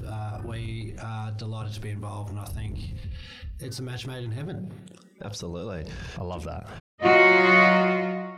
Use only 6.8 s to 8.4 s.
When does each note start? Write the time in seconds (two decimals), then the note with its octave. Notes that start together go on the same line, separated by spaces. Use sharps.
7.01 F#3 F4 F#4 D#5